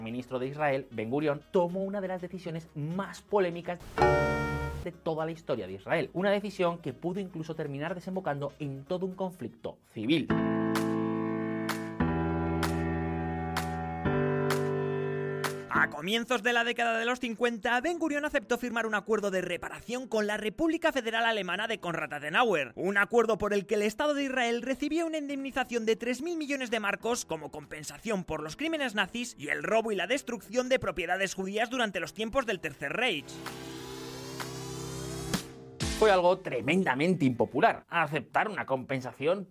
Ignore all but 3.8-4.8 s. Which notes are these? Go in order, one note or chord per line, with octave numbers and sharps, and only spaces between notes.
D2 C#3 D4 F#4 A4 A#4 D5 G#5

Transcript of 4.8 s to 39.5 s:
de toda la historia de Israel, una decisión que pudo incluso terminar desembocando en todo un conflicto civil. A comienzos de la década de los 50, Ben Gurion aceptó firmar un acuerdo de reparación con la República Federal Alemana de Konrad Adenauer, un acuerdo por el que el Estado de Israel recibía una indemnización de 3.000 millones de marcos como compensación por los crímenes nazis y el robo y la destrucción de propiedades judías durante los tiempos del Tercer Reich fue algo tremendamente impopular. Aceptar una compensación